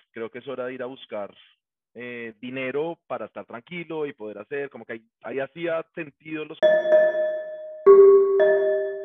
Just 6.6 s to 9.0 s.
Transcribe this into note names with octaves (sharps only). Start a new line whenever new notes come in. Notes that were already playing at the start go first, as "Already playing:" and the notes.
D#5
D#5
G4
D#5